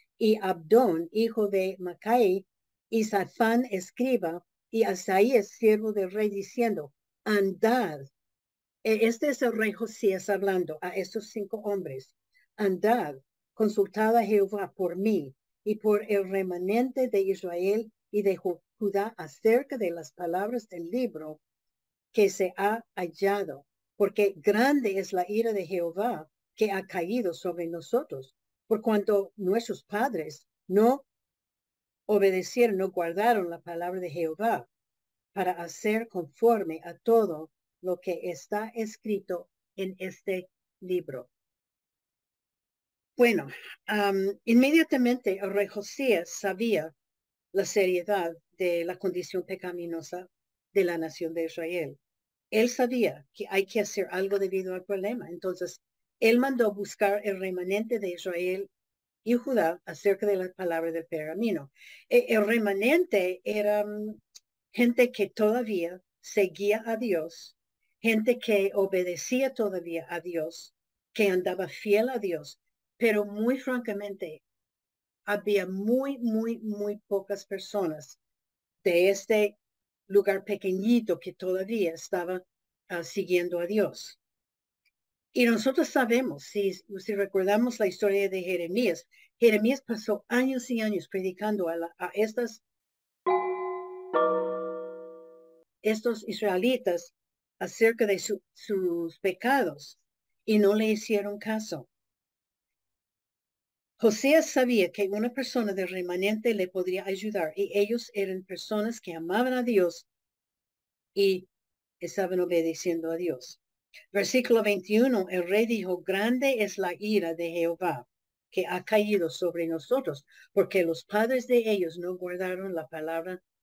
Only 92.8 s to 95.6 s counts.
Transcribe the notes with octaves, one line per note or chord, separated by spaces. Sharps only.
F#4 F5 G#5
E4 B4 D#5 D6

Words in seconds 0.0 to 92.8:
y Abdón, hijo de Macai, y Safán, escriba, y Asaías, siervo del rey, diciendo, andad. E, este es el rey Josías hablando a estos cinco hombres. Andad, consultad a Jehová por mí y por el remanente de Israel y de Judá acerca de las palabras del libro que se ha hallado, porque grande es la ira de Jehová que ha caído sobre nosotros, por cuanto nuestros padres no obedecieron, no guardaron la palabra de Jehová para hacer conforme a todo lo que está escrito en este libro. Bueno, inmediatamente el rey Josías sabía la seriedad de la condición pecaminosa de la nación de Israel. Él sabía que hay que hacer algo debido al problema. Entonces, él mandó buscar el remanente de Israel y Judá acerca de la palabra del pergamino. E, el remanente era mm, gente que todavía seguía a Dios, gente que obedecía todavía a Dios, que andaba fiel a Dios, pero muy francamente, había muy, muy, muy pocas personas de este lugar pequeñito que todavía estaba ah, siguiendo a Dios. Y nosotros sabemos, si, si recordamos la historia de Jeremías, Jeremías pasó años y años predicando a, estas,